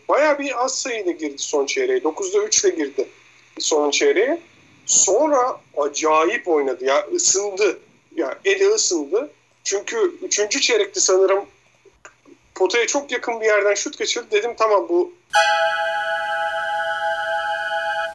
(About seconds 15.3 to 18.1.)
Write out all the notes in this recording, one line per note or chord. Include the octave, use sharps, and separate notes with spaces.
E5 G#5 F#6 G6